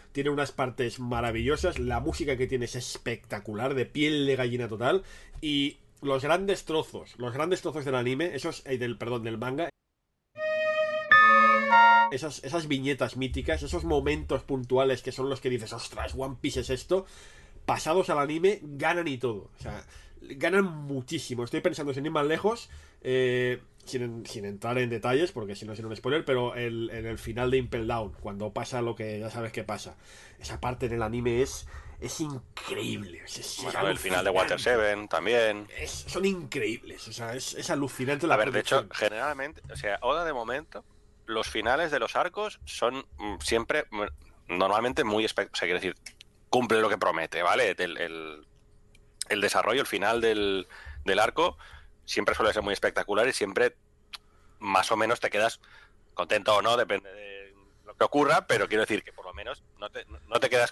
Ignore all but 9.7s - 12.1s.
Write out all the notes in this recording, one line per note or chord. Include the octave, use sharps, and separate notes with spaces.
D#5
A3 C#5 D#6 A6
F5 A#5